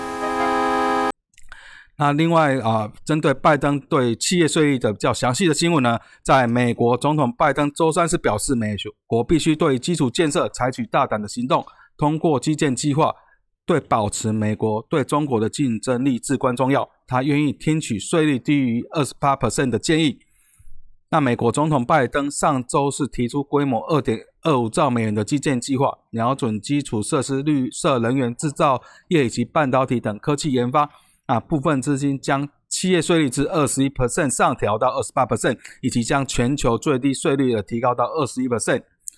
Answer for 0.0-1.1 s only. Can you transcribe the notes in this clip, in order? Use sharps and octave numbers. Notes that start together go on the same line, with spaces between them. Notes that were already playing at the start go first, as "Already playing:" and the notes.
Already playing: C4 E4 G#4
D#5
F5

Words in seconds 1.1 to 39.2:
那另外啊，针对拜登对企业税率的比较详细的新闻呢，在美国总统拜登周三是表示，美国必须对基础建设采取大胆的行动，通过基建计划。对保持美国对中国的竞争力至关重要，他愿意听取税率低于二十八 percent 的建议。那美国总统拜登上周是提出规模二点二五兆美元的基建计划，瞄准基础设施、绿色能源、制造业以及半导体等科技研发。啊，部分资金将企业税率至二十一 percent 上调到二十八 percent，以及将全球最低税率的提高到二十一 percent。